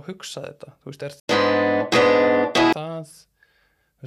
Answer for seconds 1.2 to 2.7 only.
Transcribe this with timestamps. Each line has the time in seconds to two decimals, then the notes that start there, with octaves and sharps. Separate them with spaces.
1.29 G#2 G#3 B3 D4
1.92 G#2 G#3 B3 D4
2.55 B2 G#3 B3 E4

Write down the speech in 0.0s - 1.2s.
og hugsa þetta, þú veist, er